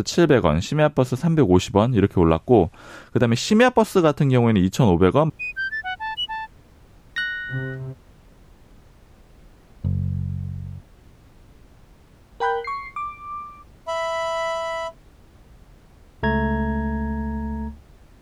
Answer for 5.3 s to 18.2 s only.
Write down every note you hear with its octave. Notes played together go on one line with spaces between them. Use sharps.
D#7
G6
A6
F#5
A5
F#7
A5
F#6 A#6
C3
F#1
A#4 G5 B5 F#6 G6
C#6 C7
D6
E5 B5
C#2 A3 A#5 G#6